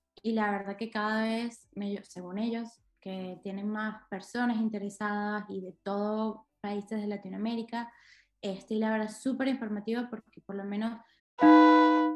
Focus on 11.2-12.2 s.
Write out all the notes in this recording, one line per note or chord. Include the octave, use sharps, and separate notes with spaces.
D#4 B4 F5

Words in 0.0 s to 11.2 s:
y la verdad que cada vez, según ellos, que tienen más personas interesadas y de todos países de Latinoamérica. Este, y la verdad súper informativo porque por lo menos